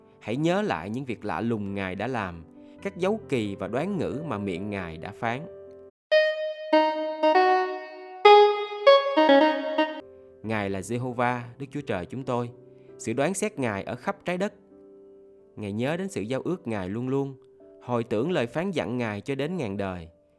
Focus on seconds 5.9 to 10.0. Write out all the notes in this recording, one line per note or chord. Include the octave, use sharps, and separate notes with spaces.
D#5
D#4
D#4
F#4
G#4
C#5
D#4
C#4
D#4
D#4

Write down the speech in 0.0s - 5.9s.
Hãy nhớ lại những việc lạ lùng Ngài đã làm, các dấu kỳ và đoán ngữ mà miệng Ngài đã phán.